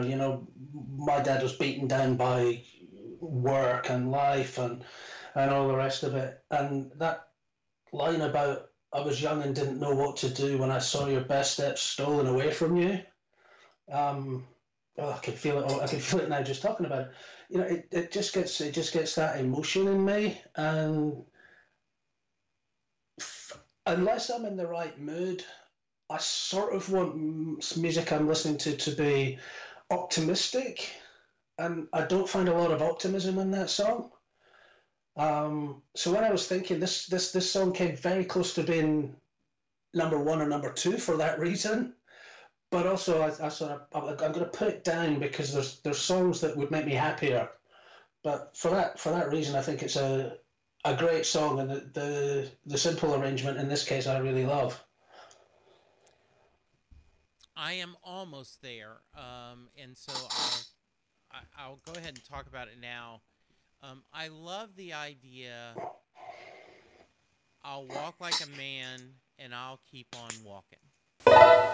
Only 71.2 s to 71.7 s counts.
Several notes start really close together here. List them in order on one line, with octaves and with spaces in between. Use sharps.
B4 D#5 A5 E5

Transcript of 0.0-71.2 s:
You know, my dad was beaten down by work and life and and all the rest of it, and that line about I was young and didn't know what to do when I saw your best steps stolen away from you. Um, oh, I can feel it. I can feel it now just talking about it. You know, it, it just gets it just gets that emotion in me, and unless I'm in the right mood, I sort of want music I'm listening to to be optimistic, and I don't find a lot of optimism in that song. Um, so when I was thinking this this this song came very close to being number one or number two for that reason. But also, I, I sort of I'm, going to put it down because there's there's songs that would make me happier. But for that for that reason, I think it's a a great song, and the the, the simple arrangement in this case I really love. I am almost there, um, and so I'll I'll go ahead and talk about it now. Um, I love the idea. I'll walk like a man, and I'll keep on walking.